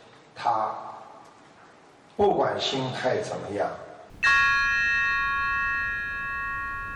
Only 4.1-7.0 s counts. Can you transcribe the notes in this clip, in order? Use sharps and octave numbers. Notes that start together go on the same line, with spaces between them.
C#6 F6 G#6 A#6 E7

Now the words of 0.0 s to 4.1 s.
他不管心态怎么样，